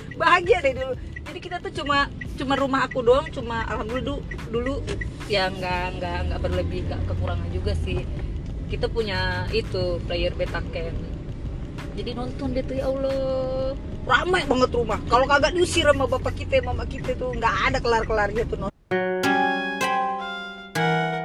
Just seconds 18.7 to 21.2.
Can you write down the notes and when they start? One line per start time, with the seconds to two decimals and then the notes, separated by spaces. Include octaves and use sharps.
18.91 F#3
19.23 G3 C#4 G#5
19.81 C5 G5 B5
20.19 F5
20.75 E3 A#4 F#5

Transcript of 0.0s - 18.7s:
Bahagia deh dulu. Jadi kita tuh cuma cuma rumah aku doang, cuma alhamdulillah dulu, dulu ya nggak nggak nggak berlebih, nggak kekurangan juga sih. Kita punya itu player Betacam. Jadi nonton deh tuh ya Allah. Ramai banget rumah. Kalau kagak diusir sama bapak kita mama kita tuh nggak ada kelar kelarnya tuh kalau